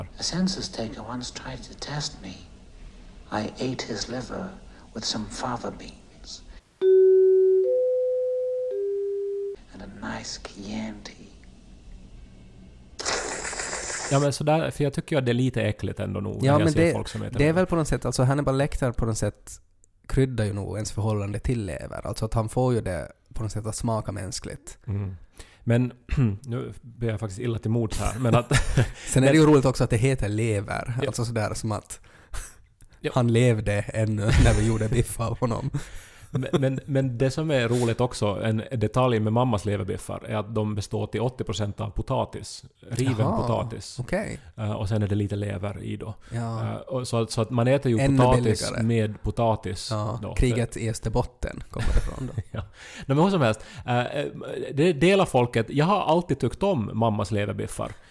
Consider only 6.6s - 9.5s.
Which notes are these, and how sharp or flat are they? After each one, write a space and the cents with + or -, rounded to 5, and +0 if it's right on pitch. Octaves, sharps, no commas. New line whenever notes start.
F#4 +35
B4 +40
G4 +35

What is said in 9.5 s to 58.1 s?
and a nice Chianti. Ja men sådär, för jag tycker att det är lite äckligt ändå nog Ja, jag men det, folk som äter det är väl på något sätt, alltså Hannibal Lecter på något sätt kryddar ju nog ens förhållande till lever. Alltså att han får ju det på något sätt att smaka mänskligt. Mm. Men nu blir jag faktiskt illa till mods här, men att... Sen är det ju roligt också att det heter lever. Ja. Alltså sådär som att han levde ännu när vi gjorde biff av honom. Men, men, men det som är roligt också, en detalj med mammas leverbiffar, är att de består till 80% av potatis. Riven Jaha, potatis. Okej. Eh, och sen är det lite lever i då. Ja. Eh, så, så att man äter ju Ännu potatis billigare. med potatis. ja. då, Kriget i Österbotten kommer det ifrån då. Ja. Men hur som helst. eh, det delar folket. Jag har alltid tyckt om mammas leverbiffar.